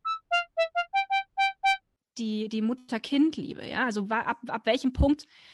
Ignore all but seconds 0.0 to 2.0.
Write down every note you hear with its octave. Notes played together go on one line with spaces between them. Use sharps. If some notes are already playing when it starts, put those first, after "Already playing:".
E6
F5
E5
F5
G5
G5
G5
G5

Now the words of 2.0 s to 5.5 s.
die, die Mutter-Kind-Liebe? Ja, also ab, ab welchem Punkt